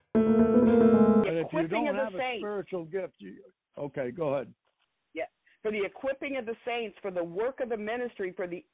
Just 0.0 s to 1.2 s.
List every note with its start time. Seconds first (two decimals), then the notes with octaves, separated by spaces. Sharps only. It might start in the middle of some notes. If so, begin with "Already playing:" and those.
0.15 A3
0.27 A#3
0.39 A3
0.54 B3
0.62 A3
0.67 A#3
0.81 A3
0.94 G#3